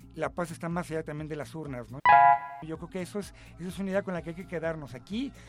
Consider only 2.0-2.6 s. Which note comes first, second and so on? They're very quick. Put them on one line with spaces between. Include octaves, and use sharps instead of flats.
B5 G#5 F5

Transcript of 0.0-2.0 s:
la paz está más allá también de las urnas, ¿no?